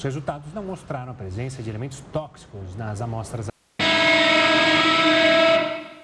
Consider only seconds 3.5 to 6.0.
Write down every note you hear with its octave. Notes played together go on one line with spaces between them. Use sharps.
D#4 E4